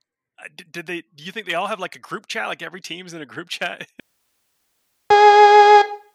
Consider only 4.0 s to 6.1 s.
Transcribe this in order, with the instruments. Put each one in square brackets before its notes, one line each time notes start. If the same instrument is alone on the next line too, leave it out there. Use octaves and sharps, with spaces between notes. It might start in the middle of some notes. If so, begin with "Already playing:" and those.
[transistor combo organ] G#4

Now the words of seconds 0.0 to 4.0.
uh, did they do you think they all have like a group chat? Like every team's in a group chat?